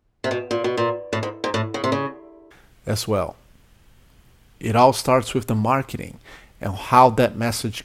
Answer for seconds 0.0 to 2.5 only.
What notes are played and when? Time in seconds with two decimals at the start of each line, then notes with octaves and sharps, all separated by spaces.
0.24 C3
0.31 B2
0.51 A#2
0.64 B2
0.77 A#2
1.13 A2
1.23 G#2
1.44 G#2
1.54 A2
1.74 C#3
1.84 C3
1.92 C#3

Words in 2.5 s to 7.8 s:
as well. It all starts with the marketing and how that message